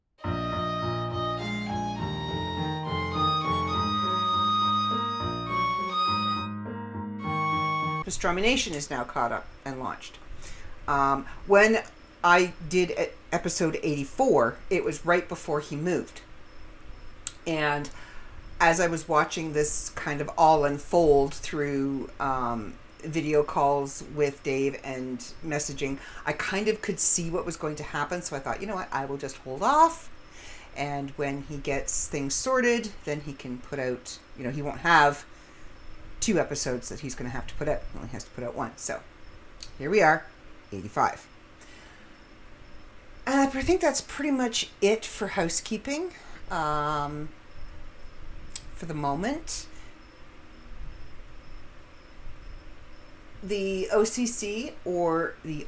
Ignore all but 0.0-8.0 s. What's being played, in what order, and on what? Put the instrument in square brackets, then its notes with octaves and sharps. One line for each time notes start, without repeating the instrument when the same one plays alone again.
[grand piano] A#1 [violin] D#5
[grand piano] A#1
A#2
[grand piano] A#1 [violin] D#5
[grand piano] G#3 [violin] F5
[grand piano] A#1 [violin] G#5
[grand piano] D#2 [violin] A#5
[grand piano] F1
D#3
[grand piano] F1 [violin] C6
[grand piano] D#3 [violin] D#6
[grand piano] F1 [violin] C#6
[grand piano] G#2 [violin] D#6
[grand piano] F#3
G#2
G#2
A#3
A#1
[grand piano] F#3 [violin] C#6
[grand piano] F#3
[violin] D#6
[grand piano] G#2
G#2
A#3
G#2
[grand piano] D#3 [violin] C#6
[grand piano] D#3
D#3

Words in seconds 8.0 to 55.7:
pastrami nation is now caught up and launched. Um, when i did episode 84 it was right before he moved. And as i was watching this kind of all unfold through um, video calls with Dave and messaging, I kind of could see what was going to happen. So I thought, you know what, I will just hold off. And when he gets things sorted, then he can put out, you know, he won't have two episodes that he's going to have to put out. He only has to put out one. So here we are, 85. Uh, I think that's pretty much it for housekeeping um, for the moment. The OCC or the